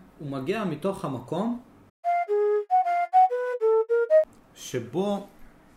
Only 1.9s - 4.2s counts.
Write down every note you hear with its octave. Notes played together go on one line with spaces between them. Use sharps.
F5
G#4
F#5
F5
F#5
B4
A4
A#4
D#5